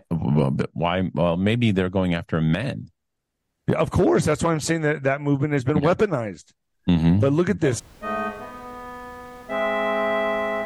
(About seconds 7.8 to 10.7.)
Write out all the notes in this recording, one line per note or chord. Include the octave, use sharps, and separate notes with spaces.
G#2 A3 D#5
B3
G#3 C4 E5